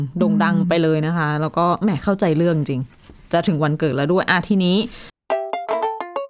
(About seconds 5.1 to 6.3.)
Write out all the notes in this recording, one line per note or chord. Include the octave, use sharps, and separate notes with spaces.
G4 E5
F5
A3 A#3 E4
A4 G5
F4
C#5